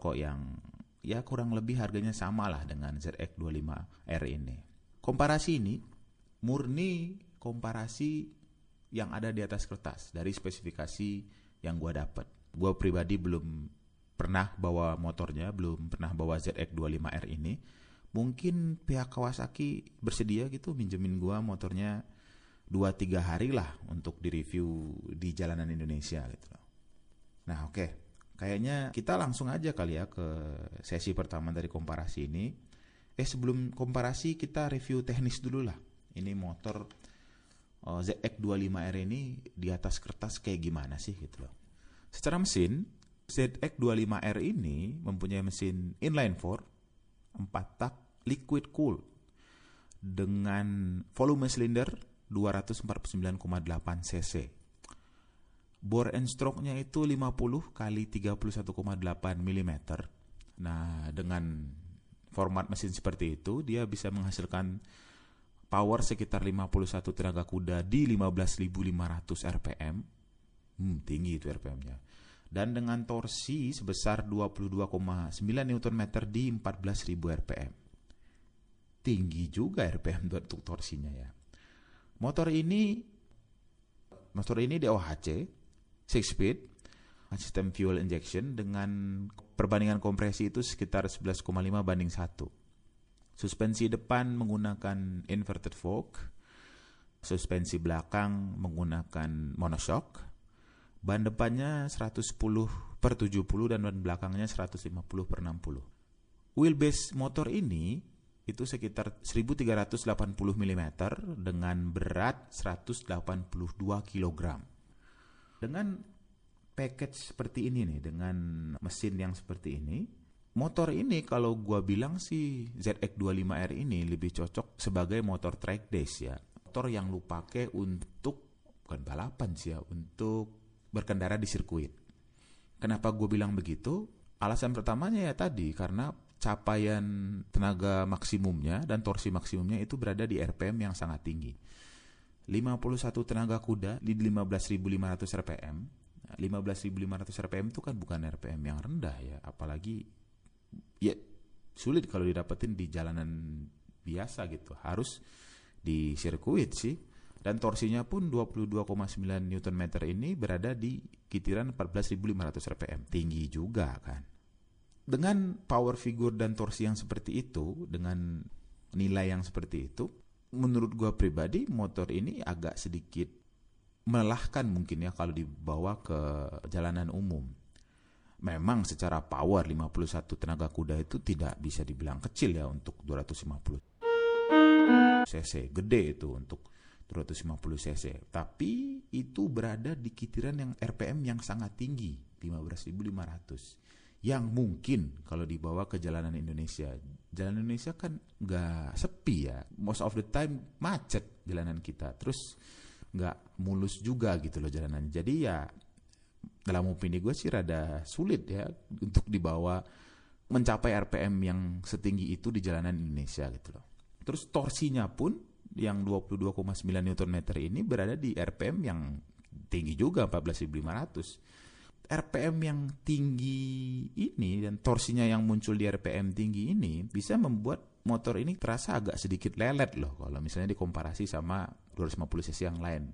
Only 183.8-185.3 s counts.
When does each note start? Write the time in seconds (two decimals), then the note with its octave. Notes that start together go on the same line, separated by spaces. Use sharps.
184.03 A#4
184.50 D#4
184.87 B3